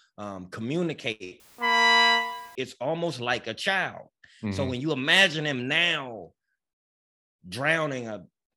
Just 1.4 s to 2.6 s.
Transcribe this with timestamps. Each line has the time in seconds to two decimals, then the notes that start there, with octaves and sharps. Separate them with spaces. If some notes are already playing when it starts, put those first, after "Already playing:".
1.61 A#3 B5